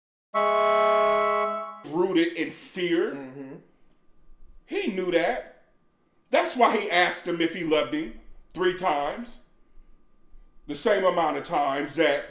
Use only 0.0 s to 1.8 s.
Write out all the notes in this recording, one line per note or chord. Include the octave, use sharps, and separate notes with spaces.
G#3 E5 C#6